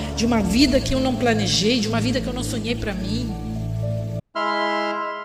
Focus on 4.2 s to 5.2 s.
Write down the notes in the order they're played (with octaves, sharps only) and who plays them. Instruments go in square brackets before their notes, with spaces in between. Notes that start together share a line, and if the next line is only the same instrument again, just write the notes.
[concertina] G#3 E4 E5 C6 F6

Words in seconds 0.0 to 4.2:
de uma vida que eu não planejei, de uma vida que eu não sonhei para mim?